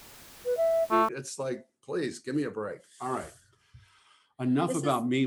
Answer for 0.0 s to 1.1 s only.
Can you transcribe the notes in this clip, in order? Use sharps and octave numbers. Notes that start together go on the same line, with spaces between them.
B4
E5
A3 F4